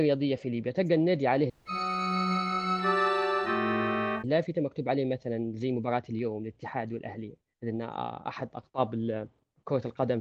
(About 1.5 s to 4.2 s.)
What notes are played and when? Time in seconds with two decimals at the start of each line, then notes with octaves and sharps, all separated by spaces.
1.69 F#3 F#4 D#6 E6 C#7
2.83 G4 D5 A5
3.46 A2 A3 F4 G4 D#5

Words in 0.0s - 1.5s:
الرياضية في ليبيا تلقى النادي عليه